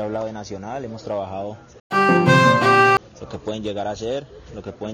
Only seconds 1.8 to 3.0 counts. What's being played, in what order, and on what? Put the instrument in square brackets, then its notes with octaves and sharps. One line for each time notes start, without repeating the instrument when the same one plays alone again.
[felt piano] G3 [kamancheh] G4
[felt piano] F3
[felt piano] C3 [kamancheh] C5
[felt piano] A#2
[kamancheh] G4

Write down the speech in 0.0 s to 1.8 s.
ha hablado de Nacional, hemos trabajado